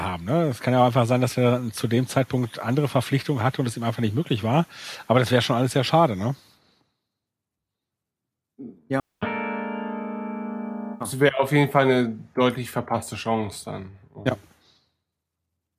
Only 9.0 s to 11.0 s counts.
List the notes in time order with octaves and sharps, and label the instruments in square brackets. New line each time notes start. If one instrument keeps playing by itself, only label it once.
[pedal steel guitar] G#3 A#3 D4 A4 A#4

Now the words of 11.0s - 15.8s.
Das wäre auf jeden Fall eine deutlich verpasste Chance dann. Ja.